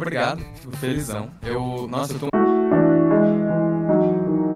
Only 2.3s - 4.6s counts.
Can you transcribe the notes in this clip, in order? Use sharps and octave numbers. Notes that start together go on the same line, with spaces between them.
A3 E4 F#4
E3 D4 E4
G#3
E3
F#3 D#4
D#3